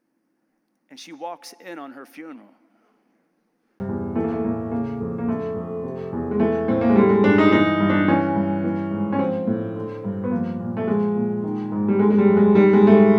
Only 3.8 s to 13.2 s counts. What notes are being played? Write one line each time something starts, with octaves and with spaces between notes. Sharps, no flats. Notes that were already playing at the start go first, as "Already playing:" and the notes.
Already playing: G2 C3
E2
E3 A3
A#3
A3
A2 A#3
C#3 A#3
F2
A#3
D3 A3
F2
C3
E2
G#3
E3 A3
A2 C4
A#3
G#3
D3 G3
G#3
G2 D4
D#4
E3 D#4
G2
D4
E3 C#4
G2
E3
G#2
C#4
F3 C4
A2
D3
G2
B3
F3 A#3
A#2
A3
F3 G#3
A#2
D#3
G#2
G3
D3 G#3
G#3
G3
F#2
G#3
D#3 G3
G#3
G#2 A3
G#3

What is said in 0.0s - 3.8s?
And she walks in on her funeral.